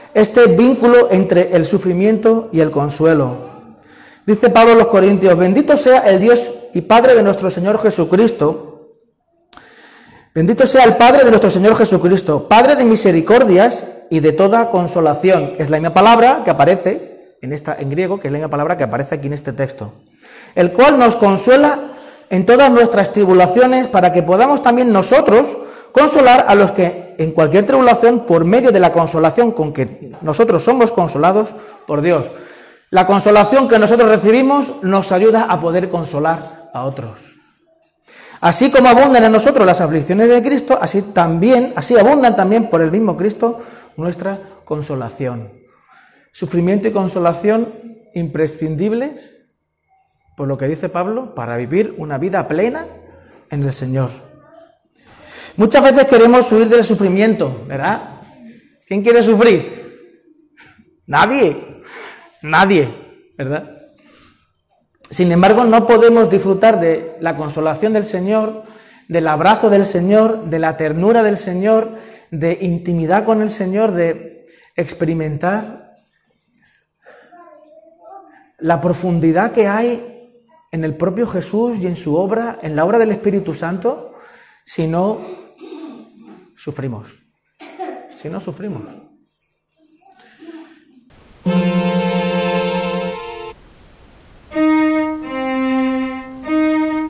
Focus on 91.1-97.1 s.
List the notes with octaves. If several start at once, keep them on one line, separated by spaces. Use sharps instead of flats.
F3 F#3 F4 A4 A#4 C5
D#4
C4
D#4